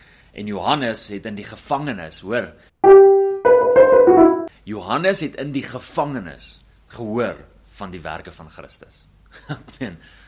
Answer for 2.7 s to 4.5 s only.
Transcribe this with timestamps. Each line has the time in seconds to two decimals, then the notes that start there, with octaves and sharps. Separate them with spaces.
2.84 G4
3.45 B4
3.61 B4
3.76 C5
3.92 B4
4.07 F#4
4.17 E4